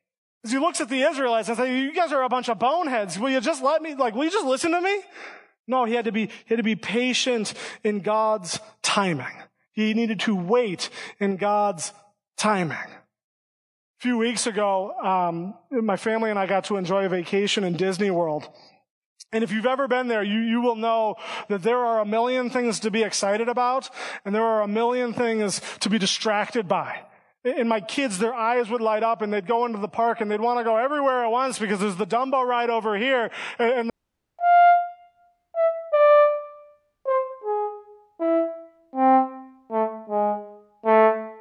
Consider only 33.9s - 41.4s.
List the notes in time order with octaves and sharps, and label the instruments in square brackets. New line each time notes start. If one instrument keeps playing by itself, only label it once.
[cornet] F5
E5
D5
C5
G#4
E4
C4
A3
G#3
A3